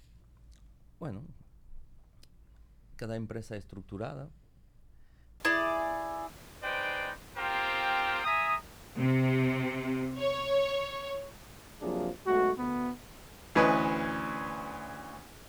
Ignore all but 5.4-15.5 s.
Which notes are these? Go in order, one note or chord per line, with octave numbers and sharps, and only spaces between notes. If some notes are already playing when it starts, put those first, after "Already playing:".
E4 G#4 D5
G#3 D#4 B4 C5 D5 G5
C4 F4 G4 A#4 C5 G5
E5 G#5 A#5 D#6
C3
C#5
C3 F3 F#3 A#3 D4 G#4
B1 G#3 A3 F#4
D2 B3
D2 E3 C#4 B4 D#5 G#5